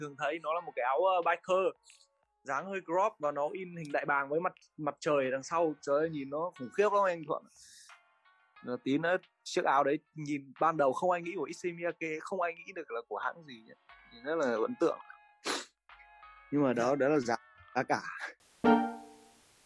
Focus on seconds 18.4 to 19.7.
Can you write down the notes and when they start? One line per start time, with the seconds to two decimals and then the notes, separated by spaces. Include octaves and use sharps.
18.64 A#3 D4 A4 A#4 F5 G5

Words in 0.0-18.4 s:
thường thấy nó là một cái áo uh, biker dáng hơi crop và nó in hình đại bàng với mặt mặt trời đằng sau. Trời ơi nhìn nó khủng khiếp lắm anh Thuận Rồi tí nữa chiếc áo đấy nhìn ban đầu không ai nghĩ của Issey không ai nghĩ được là của hãng gì nhỉ? Nhìn rất là ấn tượng. Nhưng mà đó đó là giá cả.